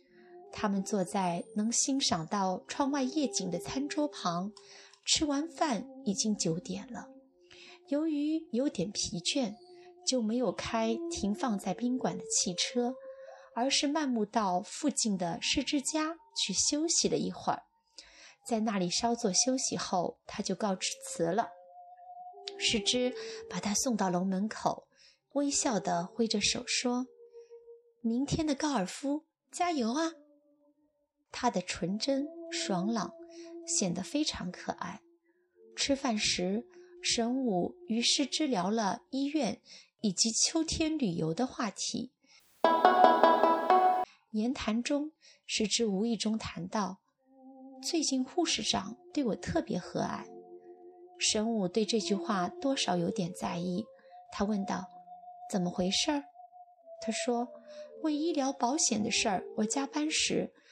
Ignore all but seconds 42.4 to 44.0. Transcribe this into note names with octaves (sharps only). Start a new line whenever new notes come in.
E4
F#4
E4
E4
E4
F#4